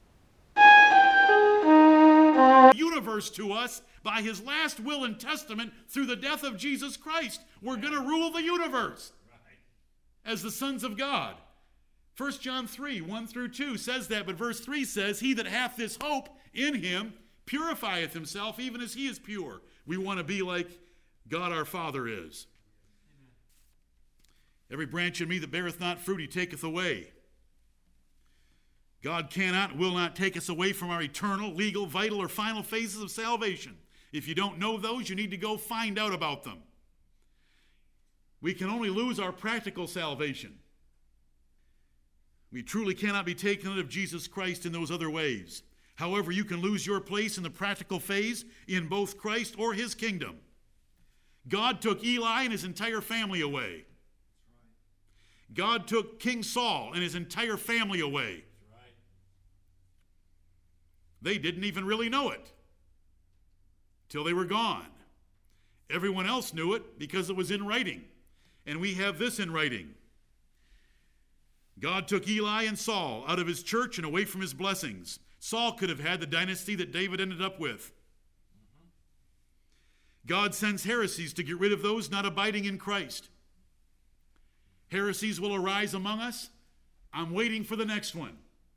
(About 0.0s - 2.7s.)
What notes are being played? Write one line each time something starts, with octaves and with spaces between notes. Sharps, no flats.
G#5
G5
G#4
D#4
C4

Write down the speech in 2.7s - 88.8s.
universe to us by His last will and testament through the death of Jesus Christ. We're going to rule the universe as the sons of God. 1 John 3 1 through 2 says that, but verse 3 says, He that hath this hope in Him purifieth himself even as He is pure. We want to be like God our Father is. Amen. Every branch in me that beareth not fruit, he taketh away. God cannot, will not take us away from our eternal, legal, vital, or final phases of salvation. If you don't know those, you need to go find out about them. We can only lose our practical salvation. We truly cannot be taken out of Jesus Christ in those other ways. However, you can lose your place in the practical phase in both Christ or his kingdom. God took Eli and his entire family away. God took King Saul and his entire family away. They didn't even really know it till they were gone. Everyone else knew it because it was in writing. And we have this in writing. God took Eli and Saul out of his church and away from his blessings. Saul could have had the dynasty that David ended up with. God sends heresies to get rid of those not abiding in Christ. Heresies will arise among us. I'm waiting for the next one.